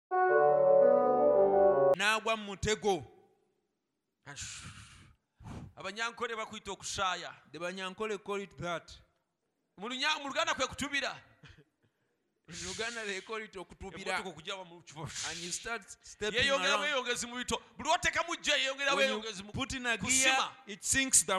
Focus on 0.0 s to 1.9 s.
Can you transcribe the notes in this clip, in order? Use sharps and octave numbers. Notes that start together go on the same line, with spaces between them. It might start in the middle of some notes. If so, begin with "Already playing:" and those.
F#4
D3
F#3
D3
B3
D2
D4
G3
F#4
C#3